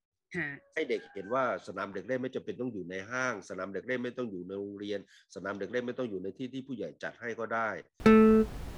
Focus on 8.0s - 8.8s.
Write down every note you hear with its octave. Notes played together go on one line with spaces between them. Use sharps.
A3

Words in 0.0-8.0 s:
ค่ะให้เด็กเห็นว่าสนามเด็กเล่นไม่จำเป็นต้องอยู่ในห้าง สนามเด็กเล่นไม่ต้องอยู่ในโรงเรียนสนามเด็กเล่นไม่ต้องอยู่ในที่ที่ผู้ใหญ่จัดให้ก็ได้